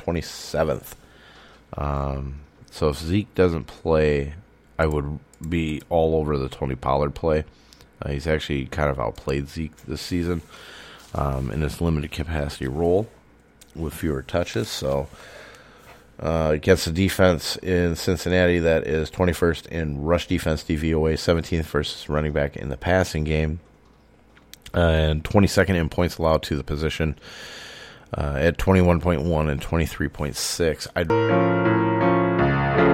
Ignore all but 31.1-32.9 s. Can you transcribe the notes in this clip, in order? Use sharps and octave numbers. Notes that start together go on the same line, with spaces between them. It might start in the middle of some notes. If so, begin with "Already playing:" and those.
Already playing: A2 A#4
F3 C#4
A2
F3 C#4
C#2
C#3 F3 A3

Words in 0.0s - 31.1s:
27th. Um, so if Zeke doesn't play, I would be all over the Tony Pollard play. Uh, he's actually kind of outplayed Zeke this season um, in his limited capacity role with fewer touches. So uh, against the defense in Cincinnati that is 21st in rush defense DVOA, 17th versus running back in the passing game, uh, and 22nd in points allowed to the position uh, at 21.1 and 23.6. I'd